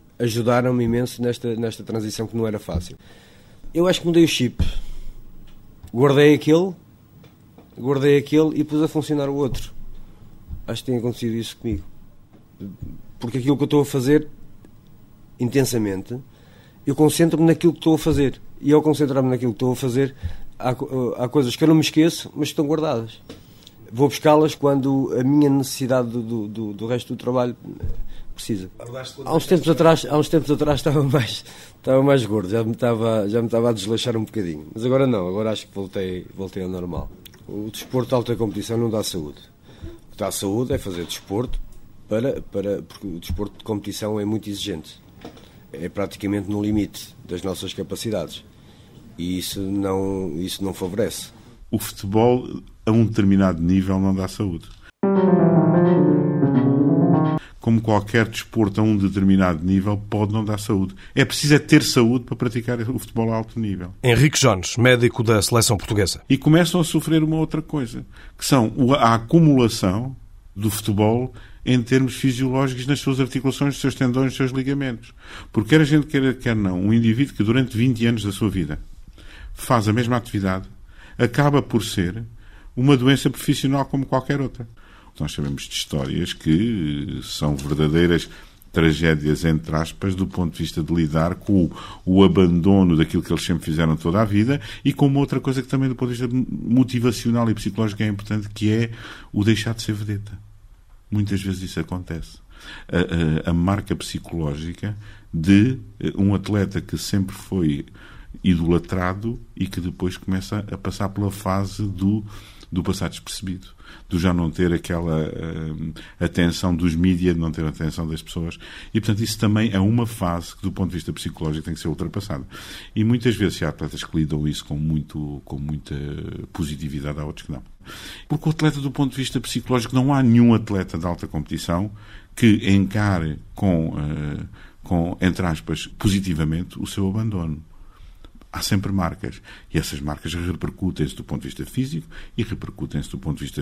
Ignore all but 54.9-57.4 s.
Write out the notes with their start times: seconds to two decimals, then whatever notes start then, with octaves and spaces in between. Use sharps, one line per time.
55.03 G3
55.16 F#3
55.27 F3
55.39 E3
55.55 D#3
55.74 F3
55.85 F#3
55.97 D3
56.08 D3
56.42 C#3
56.54 B2
56.66 C#3
56.78 D3
56.89 E3
57.01 F3
57.13 D#3